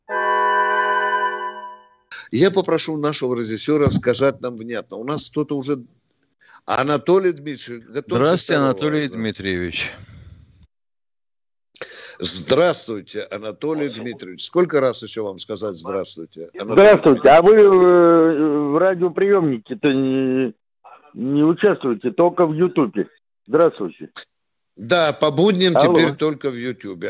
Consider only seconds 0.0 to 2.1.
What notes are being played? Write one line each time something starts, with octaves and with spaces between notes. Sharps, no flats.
G#3 F#4 B4 G5 A5 B5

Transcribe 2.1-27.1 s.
Я попрошу нашего режиссера сказать нам внятно. У нас кто-то уже... Анатолий Дмитриевич, готов. Здравствуйте, Анатолий да. Дмитриевич. Здравствуйте, Анатолий Дмитриевич. Сколько раз еще вам сказать здравствуйте? Анатолий здравствуйте. А вы э, в радиоприемнике-то не, не участвуете, только в Ютубе. Здравствуйте. Да, по будням Алло. теперь только в Ютьюбе.